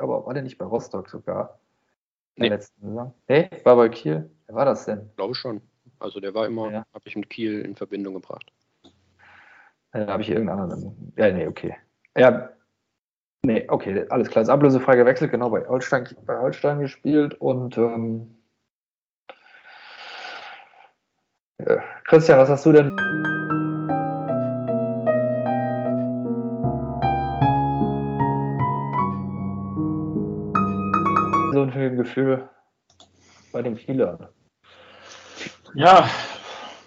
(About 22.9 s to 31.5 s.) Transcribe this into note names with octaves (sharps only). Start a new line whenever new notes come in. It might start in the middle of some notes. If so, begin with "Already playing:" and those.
Already playing: G3 D#6
G6
D#3
G6
D#3 E6
C#4 G5
B2 E5
A#3 E5
B2 D#5
B2 G5
B2 E5
A#3
C#2
C#2 G5
C#3 G#5
G#3
C#3 A#5
C#3 B5
B5
G2 C#6
G2
D#3
G#3
G2 D#6
E3 D#6
C#6
D#6
E3 C#6